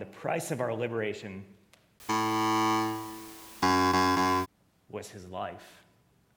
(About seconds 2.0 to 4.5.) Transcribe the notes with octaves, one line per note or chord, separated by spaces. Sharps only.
A2
F#2
F#2
F#2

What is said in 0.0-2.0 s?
The price of our liberation